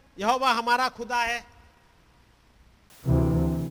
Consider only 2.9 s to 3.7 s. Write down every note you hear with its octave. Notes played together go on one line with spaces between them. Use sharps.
D2 C3 E3